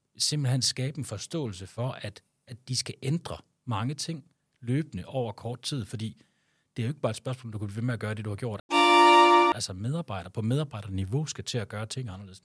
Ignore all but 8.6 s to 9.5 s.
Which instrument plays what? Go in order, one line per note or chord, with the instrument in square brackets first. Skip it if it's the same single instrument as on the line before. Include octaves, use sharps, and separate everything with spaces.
[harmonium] D4 F4 [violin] D5 A#5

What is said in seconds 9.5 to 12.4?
Altså medarbejdere på medarbejderniveau skal til at gøre ting anderledes.